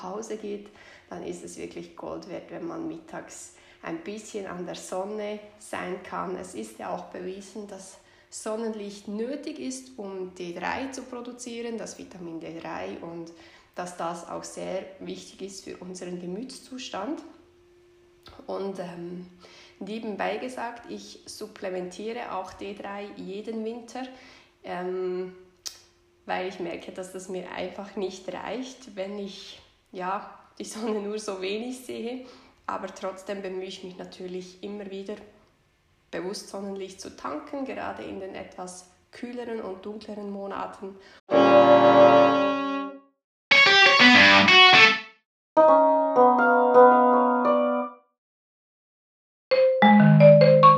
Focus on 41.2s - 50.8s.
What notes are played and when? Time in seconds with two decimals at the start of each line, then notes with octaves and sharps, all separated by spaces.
41.32 A#2 D3 G3 C#4
43.52 C#5
43.66 G4
43.86 C#5
44.01 B3
44.14 G2
44.48 F#4
44.74 A3
45.57 D#4
45.68 C#4
46.16 B3
46.38 F5
46.74 B3
46.92 F5
47.13 C#5
47.45 D5
49.51 C5
49.82 G#3
50.00 D#3
50.20 D5
50.41 C5
50.63 C#6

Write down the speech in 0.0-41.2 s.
Hause geht, dann ist es wirklich Gold wert, wenn man mittags ein bisschen an der Sonne sein kann. Es ist ja auch bewiesen, dass Sonnenlicht nötig ist, um D3 zu produzieren, das Vitamin D3 und dass das auch sehr wichtig ist für unseren Gemütszustand. Und ähm, nebenbei gesagt, ich supplementiere auch D3 jeden Winter, ähm, weil ich merke, dass das mir einfach nicht reicht, wenn ich ja, die Sonne nur so wenig sehe. Aber trotzdem bemühe ich mich natürlich immer wieder, bewusst Sonnenlicht zu tanken, gerade in den etwas kühleren und dunkleren Monaten,